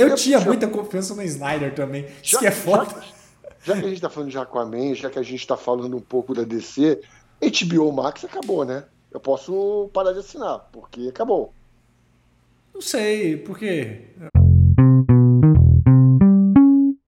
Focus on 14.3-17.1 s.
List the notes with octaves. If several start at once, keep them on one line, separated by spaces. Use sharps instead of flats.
F1
C3
B2
D#3
E1
C3
G3
C#4